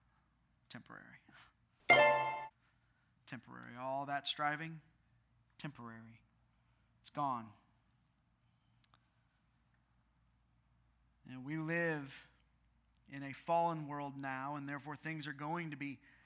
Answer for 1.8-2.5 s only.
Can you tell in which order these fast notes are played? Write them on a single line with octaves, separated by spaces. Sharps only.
F5 C6 D5 A5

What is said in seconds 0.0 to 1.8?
temporary.